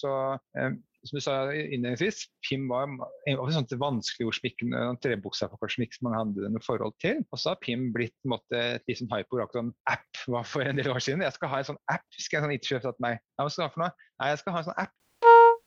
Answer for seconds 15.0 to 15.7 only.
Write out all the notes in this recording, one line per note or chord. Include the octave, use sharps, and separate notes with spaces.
A#4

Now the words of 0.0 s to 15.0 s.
så eh, som du sa innledningsvis, Pim var et sånt vanskelig ord som ikke som mange hadde noe forhold til. Og så har Pim blitt en måte, et litt sånn hype akkurat sånn app var for en del år siden. Jeg skal ha en sånn app. Husker en sånn IT-sjef at meg ja, hva skal du ha for noe? Nei, jeg skal ha en sånn app.